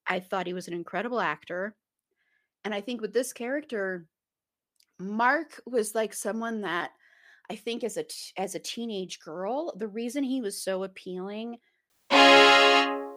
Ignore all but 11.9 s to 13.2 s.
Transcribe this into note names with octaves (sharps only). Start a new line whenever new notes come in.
C#4 F4 G#4 D#5 E6 F6